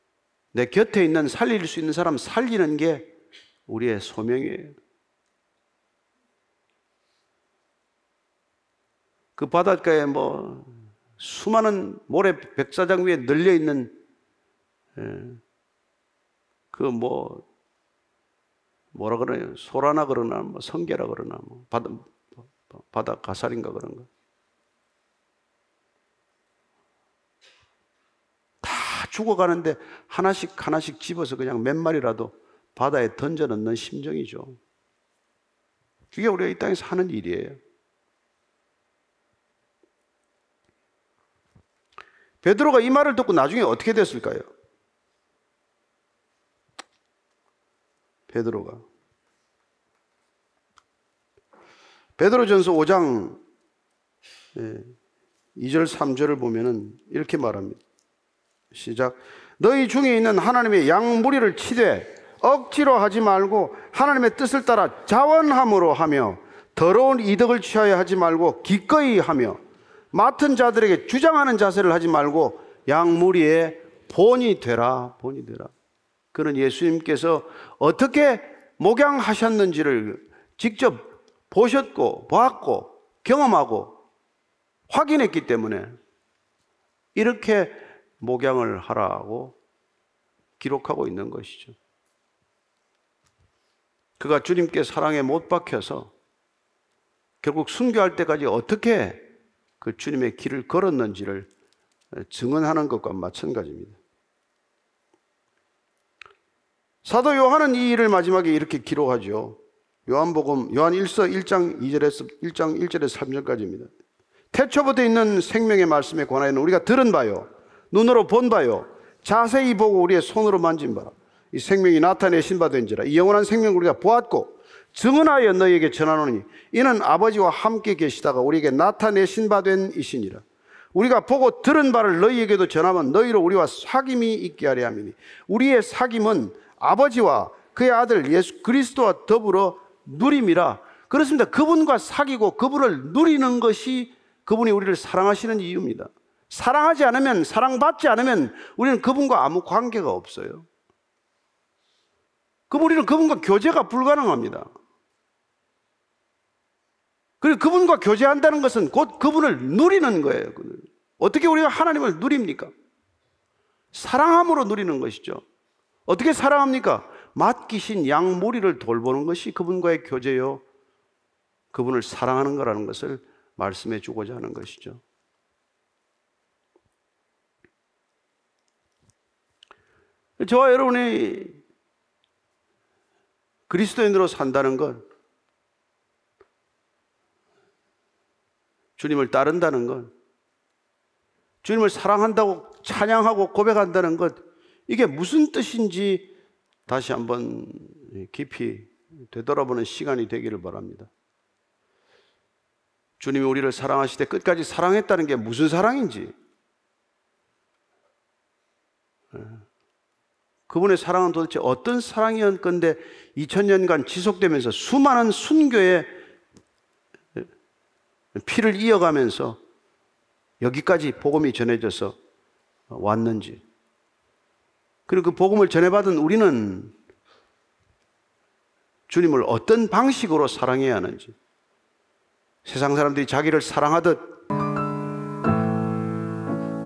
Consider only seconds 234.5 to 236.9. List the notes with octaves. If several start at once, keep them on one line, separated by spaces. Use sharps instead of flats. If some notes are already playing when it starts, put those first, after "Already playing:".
Already playing: D3 G#3 D4 B5
D6
E6
A2 E3 A3 E6
E3 A3 C#4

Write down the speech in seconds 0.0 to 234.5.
내 곁에 있는 살릴 수 있는 사람 살리는 게 우리의 소명이에요. 그 바닷가에 뭐 수많은 모래 백사장 위에 널려 있는 예, 그뭐 뭐라 그러냐 소라나 그러나 뭐 성게라 그러나 뭐 바다 바다 가살인가 그런 거. 다 죽어가는데 하나씩 하나씩 집어서 그냥 몇 마리라도 바다에 던져 넣는 심정이죠. 그게 우리가 이 땅에서 하는 일이에요. 베드로가 이 말을 듣고 나중에 어떻게 됐을까요? 베드로가 베드로전서 5장 2절 3절을 보면은 이렇게 말합니다. 시작. 너희 중에 있는 하나님의 양 무리를 치되 억지로 하지 말고 하나님의 뜻을 따라 자원함으로 하며 더러운 이득을 취하여 하지 말고 기꺼이 하며 맡은 자들에게 주장하는 자세를 하지 말고 양무리의 본이 되라, 본이 되라. 그는 예수님께서 어떻게 목양하셨는지를 직접 보셨고, 보았고, 경험하고, 확인했기 때문에 이렇게 목양을 하라고 기록하고 있는 것이죠. 그가 주님께 사랑에 못 박혀서 결국 순교할 때까지 어떻게 그 주님의 길을 걸었는지를 증언하는 것과 마찬가지입니다. 사도 요한은 이 일을 마지막에 이렇게 기록하죠. 요한복음 요한 1서 1장 2절에서 1장 1절에서 3절까지입니다. 태초부터 있는 생명의 말씀에 관하여는 우리가 들은 바요. 눈으로 본 바요. 자세히 보고 우리의 손으로 만진 바. 이 생명이 나타내신 바 된지라. 이 영원한 생명을 우리가 보았고 증언하여 너희에게 전하노니 이는 아버지와 함께 계시다가 우리에게 나타내신 바 된 이시니라. 우리가 보고 들은 바를 너희에게도 전하면 너희로 우리와 사귐이 있게 하려 함이니 우리의 사귐은 아버지와 그의 아들 예수 그리스도와 더불어 누림이라. 그렇습니다. 그분과 사귀고 그분을 누리는 것이 그분이 우리를 사랑하시는 이유입니다. 사랑하지 않으면, 사랑받지 않으면 우리는 그분과 아무 관계가 없어요. 그럼 우리는 그분과 교제가 불가능합니다. 그리고 그분과 교제한다는 것은 곧 그분을 누리는 거예요. 어떻게 우리가 하나님을 누립니까? 사랑함으로 누리는 것이죠. 어떻게 사랑합니까? 맡기신 양 무리를 돌보는 것이 그분과의 교제요. 그분을 사랑하는 거라는 것을 말씀해 주고자 하는 것이죠. 저와 여러분이 그리스도인으로 산다는 것, 주님을 따른다는 것, 주님을 사랑한다고 찬양하고 고백한다는 것, 이게 무슨 뜻인지 다시 한번 깊이 되돌아보는 시간이 되기를 바랍니다. 주님이 우리를 사랑하실 때 끝까지 사랑했다는 게 무슨 사랑인지, 그분의 사랑은 도대체 어떤 사랑이었건데 2000년간 지속되면서 수많은 순교의 피를 이어가면서 여기까지 복음이 전해져서 왔는지. 그리고 그 복음을 전해받은 우리는 주님을 어떤 방식으로 사랑해야 하는지. 세상 사람들이 자기를 사랑하듯